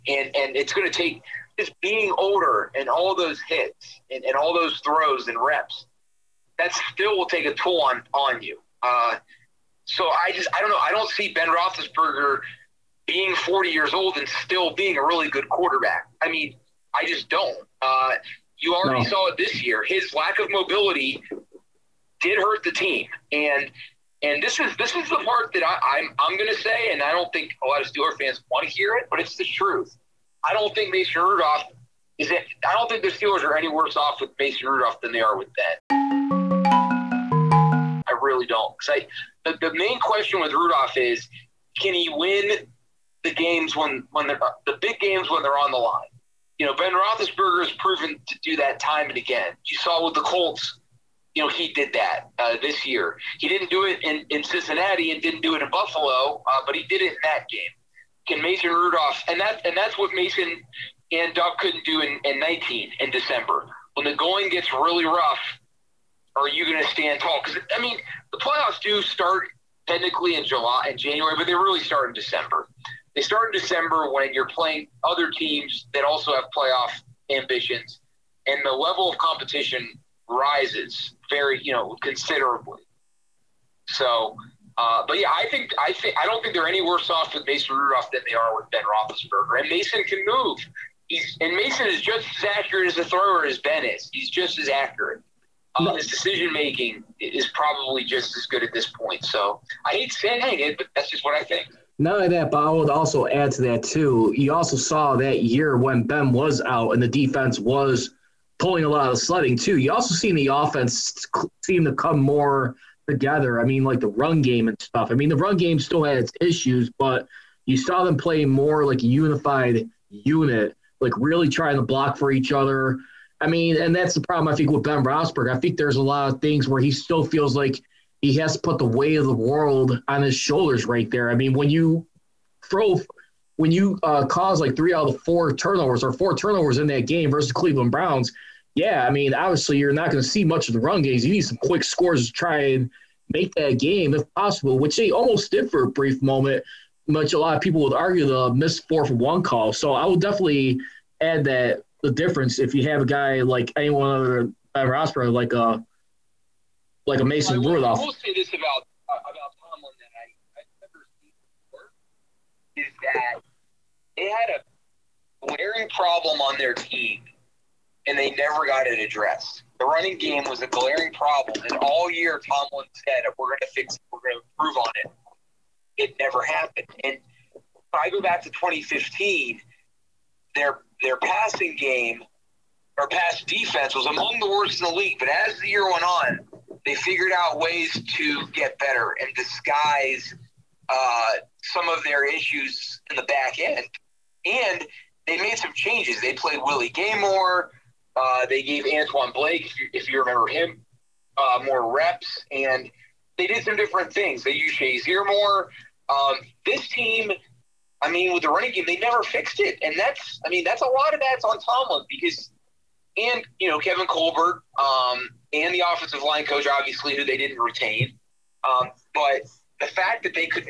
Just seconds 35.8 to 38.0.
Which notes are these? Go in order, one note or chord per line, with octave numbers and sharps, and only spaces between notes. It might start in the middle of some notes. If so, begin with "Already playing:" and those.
C#4 G#5
C#4
F#3
F#3
G#5
B3 B5
B3
B3
D#3
D#3 G#5
B3